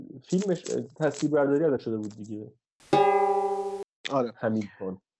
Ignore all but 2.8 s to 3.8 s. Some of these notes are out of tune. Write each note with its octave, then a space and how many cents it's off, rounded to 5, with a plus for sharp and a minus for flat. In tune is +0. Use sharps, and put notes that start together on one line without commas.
G3 +5 G#4 -35 C#5 +0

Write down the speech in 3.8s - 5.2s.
آره. همیلتون.